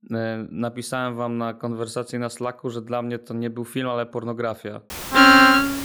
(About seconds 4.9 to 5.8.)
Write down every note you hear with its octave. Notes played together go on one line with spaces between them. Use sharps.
C4 C#4 F6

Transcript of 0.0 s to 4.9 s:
napisałem wam na konwersacji na Slacku, że dla mnie to nie był film, ale pornografia.